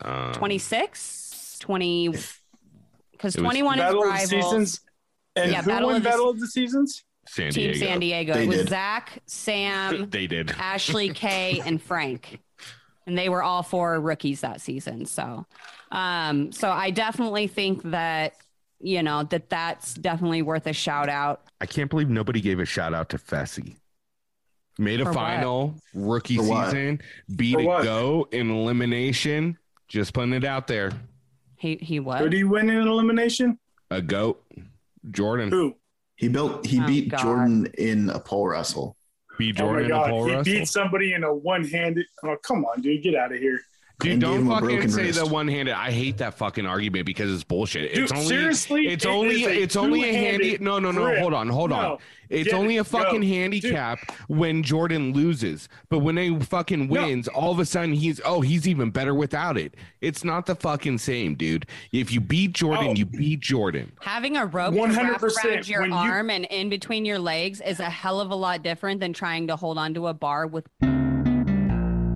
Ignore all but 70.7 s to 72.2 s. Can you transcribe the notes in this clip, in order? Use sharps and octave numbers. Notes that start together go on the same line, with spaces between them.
D2 C#3 C4
B3
G3
A#1 A#2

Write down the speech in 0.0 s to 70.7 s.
Um, 26, 20, because It was 21 is Battle of the. Seasons. And Yeah, who Battle won of the Battle of the Seasons? San Team Diego. San Diego. They It was did. Zach, Sam, They did. Ashley, Kay, and Frank. And they were all four rookies that season. So, um, so I definitely think that, you know, that that's definitely worth a shout out. I can't believe nobody gave a shout out to Fessy. Made a For what? final rookie For what? season, beat For a what? go in elimination. Just putting it out there. He, he Who was. did he win in elimination? A goat. Jordan. Who? He built. He Oh, beat God. Jordan in a pole wrestle. Beat Oh Jordan my in a god, pole he wrestle. beat somebody in a one-handed. Oh come on, dude, get out of here. Dude, don't fucking say wrist. the one handed. I hate that fucking argument because it's bullshit. Dude, it's only seriously? It's It only a it's only a handy. No, no, no. grip. Hold on, hold on. It's only it. a fucking Go. handicap when Jordan loses, but when they fucking No. wins, all of a sudden he's oh he's even better without it. It's not the fucking same, dude. If you beat Jordan, Oh. you beat Jordan. Having a rope 100% wrapped around your when you- arm and in between your legs is a hell of a lot different than trying to hold onto a bar with